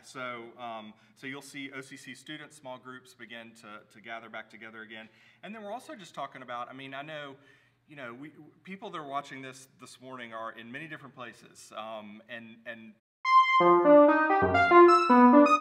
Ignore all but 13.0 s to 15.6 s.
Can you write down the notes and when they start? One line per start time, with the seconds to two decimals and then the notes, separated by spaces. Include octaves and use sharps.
13.25 C6
13.60 F3
13.85 D4
14.08 D#4
14.30 G4
14.42 F#2
14.54 F5
14.71 F4
14.88 E6
15.09 B3
15.33 D4
15.46 D#6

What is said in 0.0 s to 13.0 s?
So um, so you'll see OCC students, small groups begin to to gather back together again. And then we're also just talking about. I mean, I know. You know, we, people that are watching this this morning are in many different places, um, and and